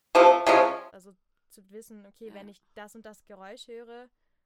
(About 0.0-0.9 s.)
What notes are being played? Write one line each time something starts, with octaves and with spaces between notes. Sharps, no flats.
C3 F3 A3
C3 F3 G#3 C#4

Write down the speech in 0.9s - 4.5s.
Also zu wissen, okay, ja. wenn ich das und das Geräusch höre,